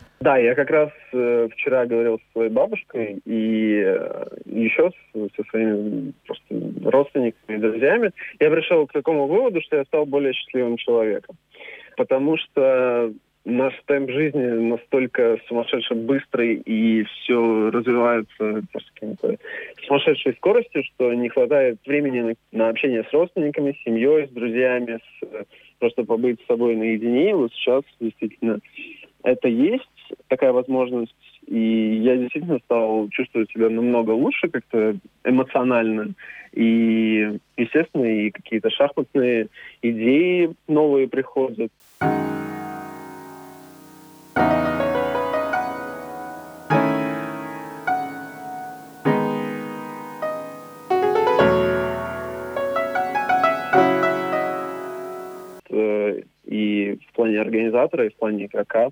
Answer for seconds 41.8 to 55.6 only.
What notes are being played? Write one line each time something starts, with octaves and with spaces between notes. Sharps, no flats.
F#2 D#3 G#3 D#4 F#5
E2 C#3 E3 B3 D#4 F#5
D#5
D#5
C#5
B4
B4
D#5
F#5
D#3 A3 C#4 E4 G#5
F#5
D#3 G#3 B3 D#4
D#5
F#4
G#4
A4
B4
E2 B2 F#3 A3 C#5
C#5
E5
F#5
G#5
F#5
E5
C#3 F#3 C#4 E4 F#5
E5
D#5